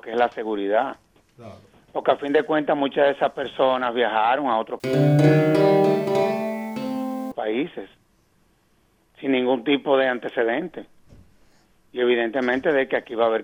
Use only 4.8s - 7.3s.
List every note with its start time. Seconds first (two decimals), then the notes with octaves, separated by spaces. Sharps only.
4.84 C3
4.93 D3
5.19 D#3
5.24 F#3
5.55 G3
5.84 A3
6.07 G3
6.15 A3
6.76 C4